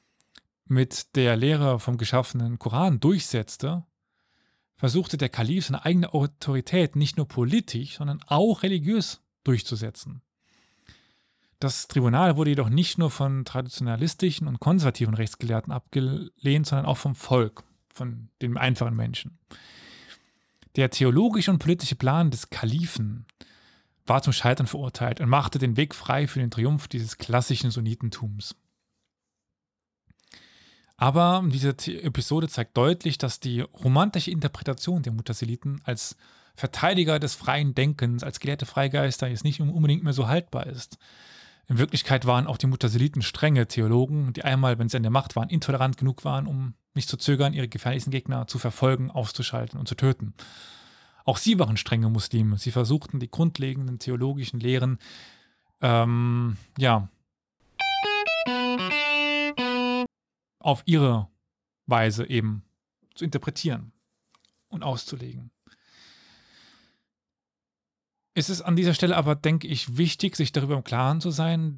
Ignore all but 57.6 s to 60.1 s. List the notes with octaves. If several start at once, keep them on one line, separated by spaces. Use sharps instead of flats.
G5
G#4
E5
B3
F#3
D4
B3